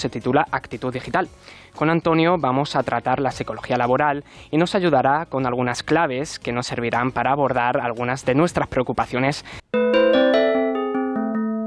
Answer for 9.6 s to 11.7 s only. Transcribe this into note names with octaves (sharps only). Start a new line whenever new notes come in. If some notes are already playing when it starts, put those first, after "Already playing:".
A3 B4
E4 C5
C4 D5
A4 E5
C4
G#4
C4
A3
A3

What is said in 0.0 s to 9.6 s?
se titula Actitud Digital. Con Antonio vamos a tratar la psicología laboral y nos ayudará con algunas claves que nos servirán para abordar algunas de nuestras preocupaciones